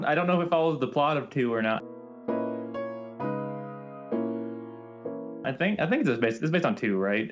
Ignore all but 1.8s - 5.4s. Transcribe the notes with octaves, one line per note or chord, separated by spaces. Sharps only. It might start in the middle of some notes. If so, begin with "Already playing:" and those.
Already playing: B2 A#3 E4
A#2 A#3 C#4 E4 B4 D#5
C#5
C#3 G#3 D#4 B4
A#2 A#3 C#4 E4
E3 A#3 C#4 E4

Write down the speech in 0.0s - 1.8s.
I don't know if it follows the plot of two or not.